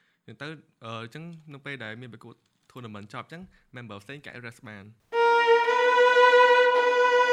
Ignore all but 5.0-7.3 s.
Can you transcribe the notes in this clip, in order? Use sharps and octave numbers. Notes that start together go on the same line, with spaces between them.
A#4
B4
B4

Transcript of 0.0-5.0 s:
ចឹងទៅអឺចឹងនៅពេលដែលមានប្រកួត tournament ចប់ចឹង member ផ្សេងកាច់ rest បាន